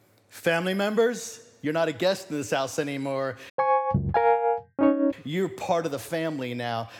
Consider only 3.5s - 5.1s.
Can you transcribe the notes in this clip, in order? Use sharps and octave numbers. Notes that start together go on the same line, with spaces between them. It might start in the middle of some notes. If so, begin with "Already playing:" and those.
C5 G#5 C#6
C#2 F#2
A#4 F5 G#5
C#4 D#4 C#5